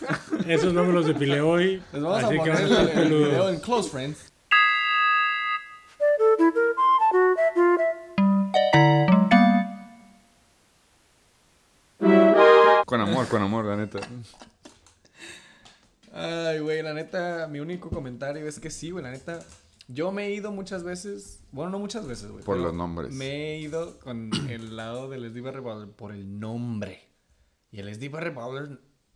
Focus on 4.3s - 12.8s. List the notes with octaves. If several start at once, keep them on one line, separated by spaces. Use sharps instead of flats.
D#6 G#6 B6 C7 E7 F7
D5
A4
E4
A#4
C6
A5
F#4
E5
F4
E5
G3
D5 D#5 F#5
D3 E4 D5 F#5 A#5 B6
F#3 G#3
G3 A#3 B3 F5 A6 C#7
F#3 G3 E4 E5
G4 A#4 D#5 G#5 C6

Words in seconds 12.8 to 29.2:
Con amor, con amor, la neta. Ay, güey, la neta, mi único comentario es que sí, güey, la neta. Yo me he ido muchas veces, bueno, no muchas veces, güey. Por los nombres. Me he ido con el lado del SD Barry Bowler por el nombre. Y el SD Barry Bowler